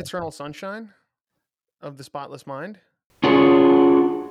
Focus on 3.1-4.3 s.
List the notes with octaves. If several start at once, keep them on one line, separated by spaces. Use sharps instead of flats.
C#4 D4 F4 F#4 G#4 C#5